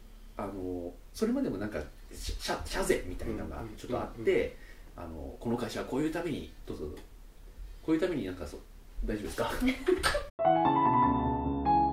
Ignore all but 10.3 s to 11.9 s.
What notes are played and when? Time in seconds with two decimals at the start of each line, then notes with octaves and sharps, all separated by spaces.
10.39 E5
10.45 E3 F#5
10.55 G#5
10.65 C#3 A5
10.76 B5
10.85 B2 A5
10.93 B5
11.02 C#2 A5
11.25 C#2
11.45 C#2
11.65 E3 G#5